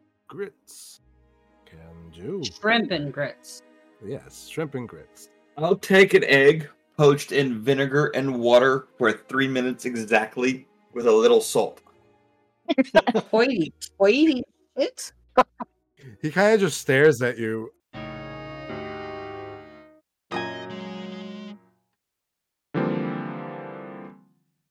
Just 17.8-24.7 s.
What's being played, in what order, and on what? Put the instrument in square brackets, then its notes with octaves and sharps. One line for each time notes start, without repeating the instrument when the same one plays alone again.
[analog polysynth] A#1 C#3 C#5 [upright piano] A2 [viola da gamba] D#4
[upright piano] D2 [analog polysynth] G#2 F#4 [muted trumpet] G4
[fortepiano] F#2 A#2 [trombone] F#3 [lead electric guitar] D#5 [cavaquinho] G#5 A#5 D#6
[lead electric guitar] G#3
[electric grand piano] D3 E3 F3 G3 A#3 C4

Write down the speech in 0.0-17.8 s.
grits. Can do. Shrimp and grits. Yes, shrimp and grits. I'll take an egg poached in vinegar and water for three minutes exactly with a little salt. Hoity, hoity. It's He kind of just stares at you.